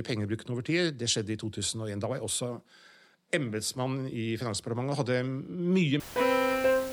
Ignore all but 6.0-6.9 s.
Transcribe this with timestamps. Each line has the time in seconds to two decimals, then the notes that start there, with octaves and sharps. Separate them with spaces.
6.16 C4 B4
6.64 C5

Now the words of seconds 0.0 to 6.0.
pengebruken over tid. Det skjedde i 2001. Da var jeg også embetsmann i Finansdepartementet og hadde mye